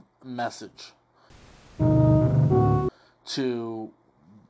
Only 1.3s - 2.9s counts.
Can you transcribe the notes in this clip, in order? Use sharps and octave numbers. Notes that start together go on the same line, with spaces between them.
D2 B2 D#4
B2 D3
D2 A2 B3 F#4